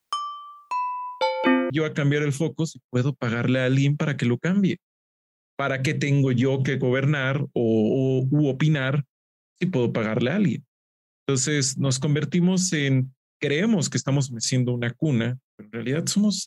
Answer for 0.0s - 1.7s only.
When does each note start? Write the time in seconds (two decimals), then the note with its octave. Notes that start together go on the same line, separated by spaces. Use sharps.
0.13 D6
0.71 B5
1.21 C5 A5
1.44 C4 F4 C5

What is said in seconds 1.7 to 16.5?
yo a cambiar el foco si puedo pagarle a alguien para que lo cambie? ¿Para qué tengo yo que gobernar o, opinar si puedo pagarle a alguien? Entonces nos convertimos en, creemos que estamos meciendo una cuna, pero en realidad somos